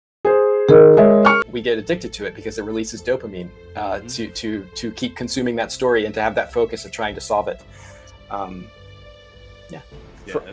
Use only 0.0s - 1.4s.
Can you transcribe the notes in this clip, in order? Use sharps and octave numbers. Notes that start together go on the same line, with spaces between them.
G#4 C5
D#3 G#4 A#4 D#5
G#3 C#5 E5
C#6 F6